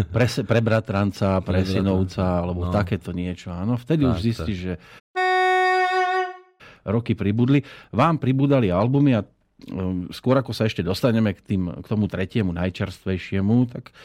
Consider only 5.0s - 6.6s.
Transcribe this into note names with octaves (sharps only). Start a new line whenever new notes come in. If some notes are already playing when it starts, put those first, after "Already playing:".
F#4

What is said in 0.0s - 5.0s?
pre, pre bratranca, pre synovca, alebo no. takéto niečo. Áno, vtedy Tak, už zistíš, že